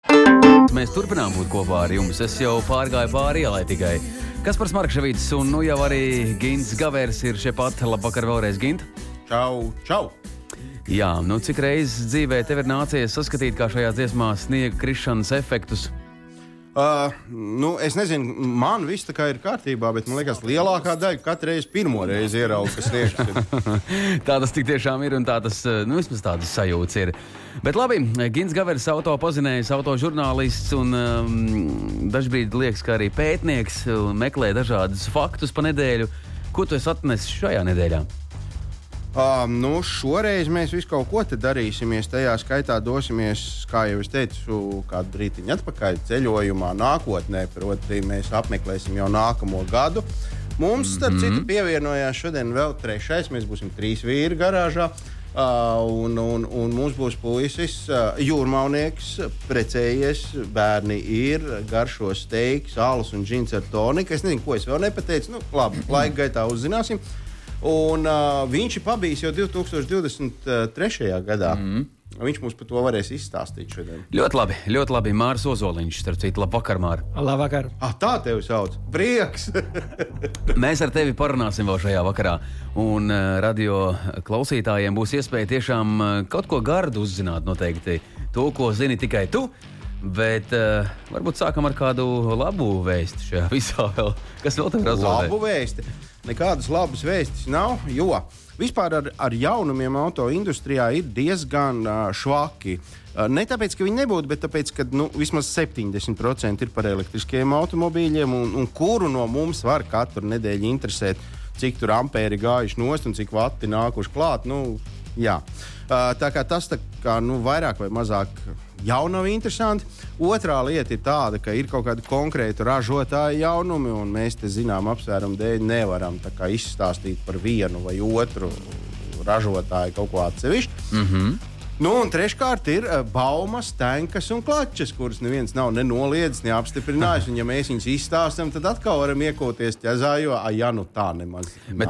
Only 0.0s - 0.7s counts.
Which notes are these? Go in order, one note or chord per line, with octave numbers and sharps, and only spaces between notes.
D4 A4
G3 C4
C4 D4 A4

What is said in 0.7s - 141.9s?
Mēs turpinām būt kopā ar jums. Es jau pārgāju pāri ielai tikai. Kas par Markevīds un nu jau arī Gins Gavērs ir šeit pat. Labvakar vēlreiz, Gint. Čau, čau! Jā, nu cik reizes dzīvē tev ir nācies saskatīt, kā šajā dziesmā sniega krišanas efektus? Uh, nu, es nezinu, man viss tā kā ir kārtībā, bet man liekas, lielākā daļa katru reizi pirmo reizi ierauga, kas tieši tā tas tiešām ir un tā tas, nu, vismaz tādas sajūtas ir. Bet labi, Gins Gavers, auto pazinējis, auto žurnālists un um, dažbrīd liekas, ka arī pētnieks meklē dažādus faktus pa nedēļu. Ko tu esi atnesis šajā nedēļā? Um, nu, šoreiz mēs visu kaut ko darīsimies. Tajā skaitā dosimies, kā jau es teicu, kādu brīdiņu atpakaļ ceļojumā, nākotnē. Proti, mēs apmeklēsim jau nākamo gadu. Mums, starp mm -hmm. citu, pievienojās šodien vēl trešais. Mēs būsim trīs vīri garāžā. Uh, un, un, un mums būs puisis, uh, jūrmānieks, precējies, bērni ir, garšo steiks, alus un džins ar toniku. Es nezinu, ko es vēl nepateicu. Nu, labi, laika gaitā uzzināsim. Un, uh, viņš ir pabijis jau 2023. gadā. Mm. Viņš mums par to varēs izstāstīt šodien. Ļoti labi, ļoti labi. Mārcis Ozoliņš, starp citu, labvakar, Mārcis. Labvakar. Ah, tā tevi sauc. Prieks! Mēs ar tevi parunāsim vēl šajā vakarā. Un uh, radio klausītājiem būs iespēja tiešām uh, kaut ko gardu uzzināt. Noteikti to, ko zini tikai tu. Bet uh, varbūt sākam ar kādu labu vēstu šajā visā. Vēl. Kas vēl tev ir? Labu vēstu. Nekādas labas vēstis nav, jo vispār ar, ar jaunumiem auto industrijā ir diezgan uh, švaki. Uh, ne tāpēc, ka viņi nebūtu, bet tāpēc, ka nu, vismaz 70% ir par elektriskiem automobīļiem, un, un kuru no mums var katru nedēļu interesēt, cik tur ampēri gājuši nost un cik vati nākuši klāt. Nu, jā. uh, tā kā tas tā kā, nu, vairāk vai mazāk jau nav interesanti. Otrā lieta ir tāda, ka ir kaut kādi konkrēti ražotāji jaunumi, un mēs te zinām apsvērumu dēļ nevaram izstāstīt par vienu vai otru ražotāju kaut ko atsevišķu. Mm -hmm. Nu, un treškārt ir uh, baumas, tankas un klačas, kuras neviens nav nenoliedzis, ne apstiprinājis. Un, ja mēs viņus izstāstām, tad atkal varam iekūties ķezā, jo, ah, ja nu tā nemaz. Bet nav.